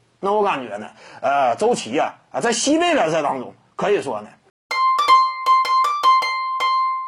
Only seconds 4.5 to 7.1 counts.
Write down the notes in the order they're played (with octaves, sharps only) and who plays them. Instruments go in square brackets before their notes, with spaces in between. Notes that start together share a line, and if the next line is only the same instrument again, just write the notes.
[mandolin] C6
D6
C6
C6
C6
D6
C6
C6
C6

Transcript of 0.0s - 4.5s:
那我感觉呢，呃，周琦呀啊，在西北联赛当中可以说呢，